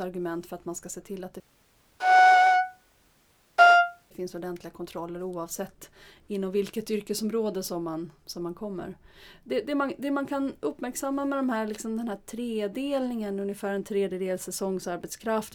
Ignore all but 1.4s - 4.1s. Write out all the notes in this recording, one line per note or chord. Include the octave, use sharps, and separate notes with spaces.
F#5
F5